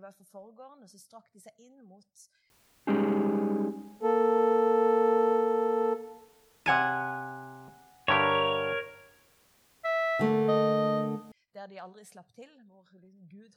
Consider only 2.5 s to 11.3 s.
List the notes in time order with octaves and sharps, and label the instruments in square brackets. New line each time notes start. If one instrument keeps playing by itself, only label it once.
[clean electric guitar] G3 G#3 C#4 D#4 G4 G#4
[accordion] A#3 A4
[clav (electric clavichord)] C3 C#5 A5 [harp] F#5 G#5 D#7
[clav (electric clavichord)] G2 D3 G4 [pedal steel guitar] A#4 C#5
[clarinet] E5
[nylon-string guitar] D3 A3 A#3
[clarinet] D#5